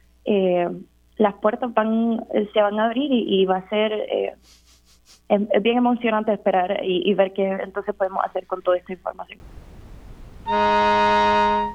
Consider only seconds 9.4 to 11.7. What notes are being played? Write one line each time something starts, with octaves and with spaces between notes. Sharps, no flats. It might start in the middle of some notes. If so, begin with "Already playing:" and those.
G#3 A#5